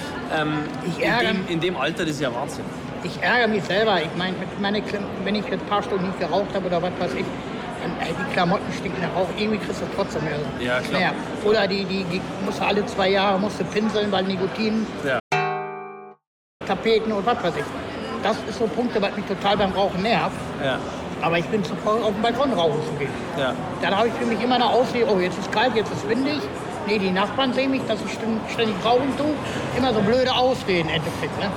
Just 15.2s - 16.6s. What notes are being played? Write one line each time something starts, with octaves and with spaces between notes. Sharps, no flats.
D#3 G#3 G4 F#5 A5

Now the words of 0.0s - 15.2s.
ähm, Ich in, ärgere- dem, in dem Alter, das ist ja Wahnsinn. Ich ärgere mich selber. Ich meine, meine, wenn ich jetzt ein paar Stunden nicht geraucht habe oder was weiß ich, dann, ey, die Klamotten stinken nach Rauch. Irgendwie kriegst du es trotzdem mehr. Ja, klar. Naja, oder die, die, die musst du alle zwei Jahre musst du pinseln, weil Nikotin, Ja.